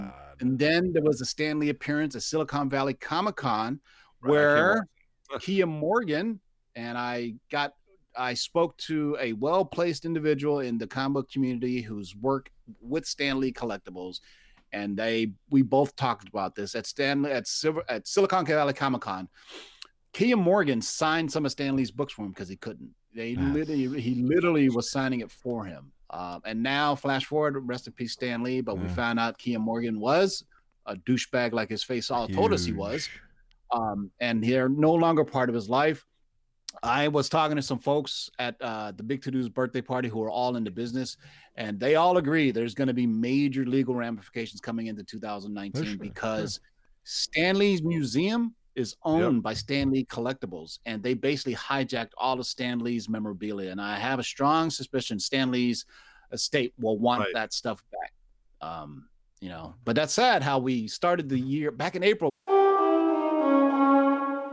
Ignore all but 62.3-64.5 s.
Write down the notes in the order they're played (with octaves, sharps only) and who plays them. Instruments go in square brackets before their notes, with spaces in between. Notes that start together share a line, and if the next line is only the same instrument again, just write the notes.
[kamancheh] G4
E4
D#4
C#4
C#4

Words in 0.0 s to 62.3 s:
Um, and then there was a Stan Lee appearance at Silicon Valley Comic Con right, where Keya Morgan and I got I spoke to a well placed individual in the comic book community who's worked with Stan Lee collectibles, and they we both talked about this at Stan Lee at Silver at Silicon Valley Comic Con. Keya Morgan signed some of Stan Lee's books for him because he couldn't. They literally, he literally was signing it for him. Uh, and now, flash forward, rest in peace, Stan Lee. But yeah. we found out Keya Morgan was a douchebag, like his face all Huge. told us he was. Um, and they're no longer part of his life. I was talking to some folks at uh, the Big To Do's birthday party who are all in the business, and they all agree there's going to be major legal ramifications coming into 2019 sure, because sure. Stan Lee's museum is owned yep. by Stan Lee Collectibles, and they basically hijacked all of Stan Lee's memorabilia. And I have a strong suspicion Stan Lee's estate will want right. that stuff back. Um, you know, but that's sad how we started the year back in April.